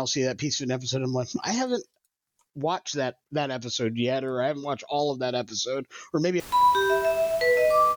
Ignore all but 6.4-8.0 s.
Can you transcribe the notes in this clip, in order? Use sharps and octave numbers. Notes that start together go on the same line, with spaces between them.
B5
G4
E5
E5
B4
D#5
D6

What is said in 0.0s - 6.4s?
I'll see that piece of an episode. And I'm like, I haven't watched that that episode yet, or I haven't watched all of that episode, or maybe